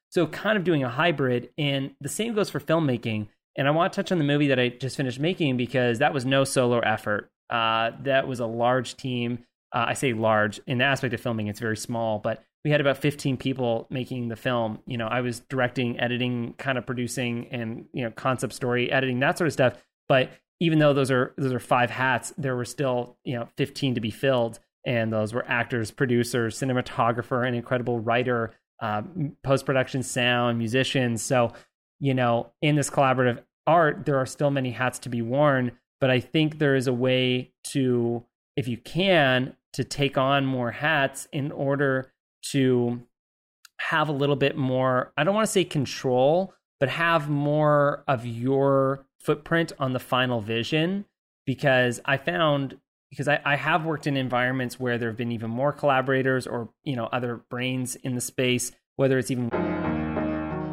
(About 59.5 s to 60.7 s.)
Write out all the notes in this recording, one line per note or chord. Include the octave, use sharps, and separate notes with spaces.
F#1 F#2 F3 G#3 D#4
D#2 D#3 A#3
D#2 D#3 G#3 D#4
D#3 F#3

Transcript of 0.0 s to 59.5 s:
So kind of doing a hybrid, and the same goes for filmmaking. And I want to touch on the movie that I just finished making because that was no solo effort. Uh, that was a large team. Uh, I say large in the aspect of filming; it's very small, but we had about 15 people making the film. You know, I was directing, editing, kind of producing, and you know, concept story editing, that sort of stuff. But even though those are those are five hats, there were still you know 15 to be filled, and those were actors, producers, cinematographer, an incredible writer, uh, post production sound, musicians. So you know, in this collaborative art, there are still many hats to be worn. But I think there is a way to, if you can, to take on more hats in order to have a little bit more, I don't want to say control, but have more of your footprint on the final vision. Because I found, because I, I have worked in environments where there have been even more collaborators or, you know, other brains in the space, whether it's even